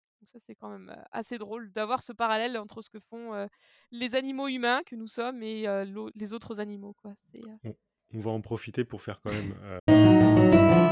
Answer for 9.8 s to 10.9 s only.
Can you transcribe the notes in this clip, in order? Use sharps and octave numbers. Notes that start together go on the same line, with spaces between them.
A2 D#4
F#3
A2
F#3
G2 E4
D3 F3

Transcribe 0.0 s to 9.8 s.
Donc ça, c'est quand même assez drôle d'avoir ce parallèle entre ce que font les animaux humains que nous sommes et les autres animaux. Quoi. On, va en profiter pour faire quand même